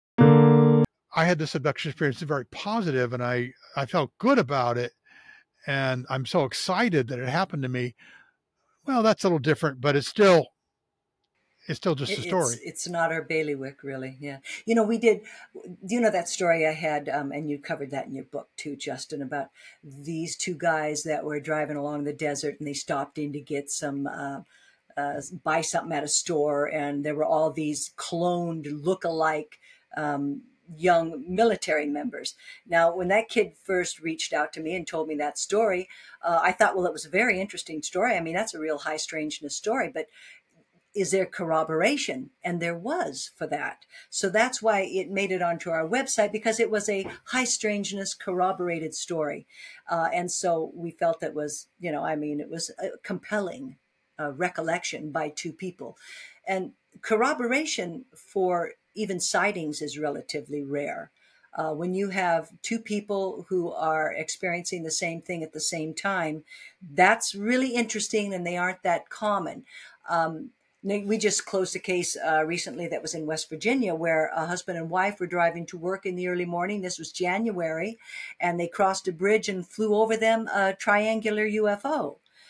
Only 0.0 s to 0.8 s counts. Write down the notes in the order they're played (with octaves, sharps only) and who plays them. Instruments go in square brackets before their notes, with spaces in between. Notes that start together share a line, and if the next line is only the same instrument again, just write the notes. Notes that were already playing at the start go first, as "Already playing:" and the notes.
[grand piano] D3 A#3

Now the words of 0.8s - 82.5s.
"I had this abduction experience, it's very positive, and I I felt good about it, and I'm so excited that it happened to me," well, that's a little different, but it's still it's still just a story. It's, it's, not our bailiwick, really. Yeah. You know, we did, do you know that story I had, um, and you covered that in your book too, Justin, about these two guys that were driving along the desert and they stopped in to get some, uh, uh, buy something at a store, and there were all these cloned look-alike um, young military members. Now, when that kid first reached out to me and told me that story, uh, I thought, well, it was a very interesting story. I mean, that's a real high strangeness story, but is there corroboration? And there was for that. So that's why it made it onto our website because it was a high strangeness corroborated story. Uh, and so we felt it was, you know, I mean, it was a compelling uh, recollection by two people. And corroboration for even sightings is relatively rare. Uh, when you have two people who are experiencing the same thing at the same time, that's really interesting and they aren't that common. Um, we just closed a case uh, recently that was in West Virginia where a husband and wife were driving to work in the early morning. This was January, and they crossed a bridge and flew over them a triangular UFO.